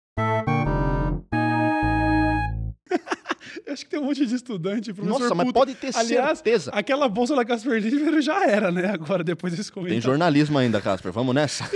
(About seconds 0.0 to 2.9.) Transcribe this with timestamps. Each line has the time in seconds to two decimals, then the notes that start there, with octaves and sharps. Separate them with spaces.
0.18 A2 A3 A4 E5
0.47 A#2 D3 G5 C#6
0.65 F1 G3 D#4
1.32 A#2 D#4 G#5
1.83 A1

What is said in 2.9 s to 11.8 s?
Eu acho que tem um monte de estudante, professor Nossa, mas puto. pode ter Aliás, certeza. aquela bolsa da Casper Liver já era, né? Agora, depois desse Tem comentário. jornalismo ainda, Casper, vamos nessa.